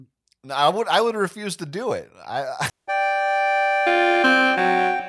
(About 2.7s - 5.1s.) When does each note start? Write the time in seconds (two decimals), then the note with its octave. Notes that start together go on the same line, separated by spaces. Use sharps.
2.88 D5 G5
3.86 F4
4.24 C4
4.57 F#3 G5